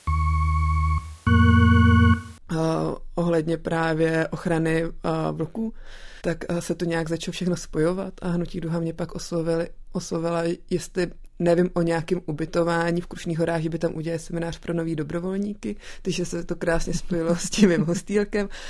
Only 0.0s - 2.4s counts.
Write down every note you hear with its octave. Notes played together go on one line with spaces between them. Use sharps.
D#2 C#6
F2 A2 A#3 C#6 F#6